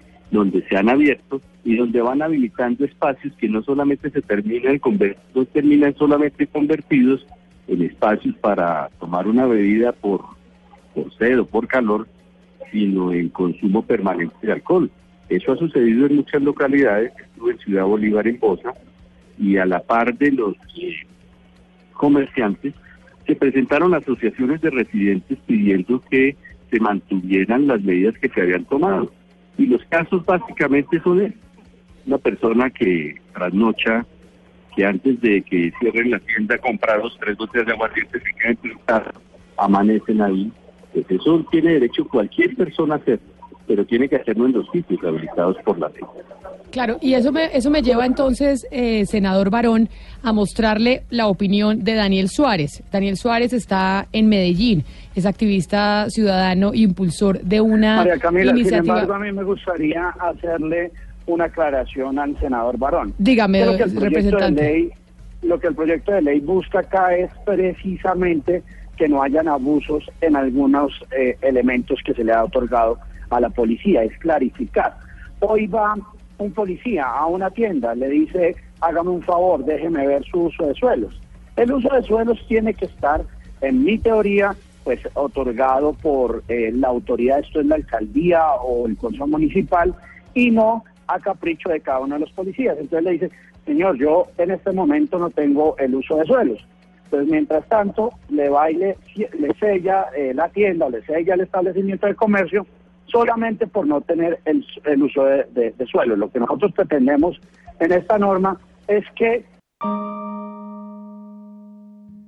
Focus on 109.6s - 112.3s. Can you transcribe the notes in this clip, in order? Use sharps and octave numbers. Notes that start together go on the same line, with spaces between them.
G#3 D#5 A#5 D6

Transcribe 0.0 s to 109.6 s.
donde se han abierto y donde van habilitando espacios que no solamente se terminan, no terminan solamente convertidos en espacios para tomar una bebida por, por sed o por calor, sino en consumo permanente de alcohol. Eso ha sucedido en muchas localidades, estuve en Ciudad Bolívar, en Bosa, y a la par de los comerciantes, se presentaron asociaciones de residentes pidiendo que se mantuvieran las medidas que se habían tomado. Y los casos básicamente son estos. una persona que trasnocha, que antes de que cierren la tienda comprar los tres botellas de aguardiente se quedan en casa, amanecen ahí. Pues eso tiene derecho cualquier persona a hacerlo, pero tiene que hacerlo en los sitios habilitados por la ley. Claro, y eso me, eso me lleva entonces, eh, senador Barón, a mostrarle la opinión de Daniel Suárez. Daniel Suárez está en Medellín, es activista ciudadano e impulsor de una María Camila, iniciativa. sin embargo, a mí me gustaría hacerle una aclaración al senador Barón. Dígame, Creo que el representante. De ley, lo que el proyecto de ley busca acá es precisamente que no hayan abusos en algunos eh, elementos que se le ha otorgado a la policía, es clarificar. Hoy va un policía a una tienda, le dice, hágame un favor, déjeme ver su uso de suelos. El uso de suelos tiene que estar, en mi teoría, pues otorgado por eh, la autoridad, esto es la alcaldía o el consejo municipal, y no a capricho de cada uno de los policías. Entonces le dice, señor, yo en este momento no tengo el uso de suelos. Entonces, mientras tanto, le va y le, le sella eh, la tienda, le sella el establecimiento de comercio, solamente por no tener el, el uso de, de, de suelo. Lo que nosotros pretendemos en esta norma es que